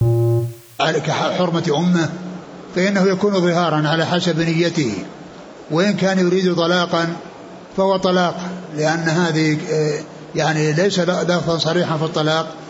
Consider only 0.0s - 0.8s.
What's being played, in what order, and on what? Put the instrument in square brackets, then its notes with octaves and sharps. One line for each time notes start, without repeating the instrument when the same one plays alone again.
[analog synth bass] A#2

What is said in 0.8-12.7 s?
كحرمة أمه فإنه يكون ظهارا على حسب نيته. وإن كان يريد طلاقا فهو طلاق لأن هذه يعني ليس لفظا صريحا في الطلاق